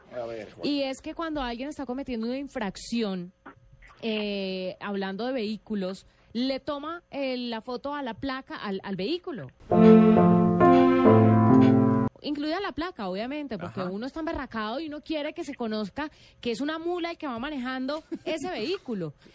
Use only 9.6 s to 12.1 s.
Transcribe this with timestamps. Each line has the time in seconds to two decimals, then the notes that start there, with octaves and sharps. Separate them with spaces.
9.71 F3 A3
10.17 F3
10.60 C4 F4
11.05 A2
11.49 C3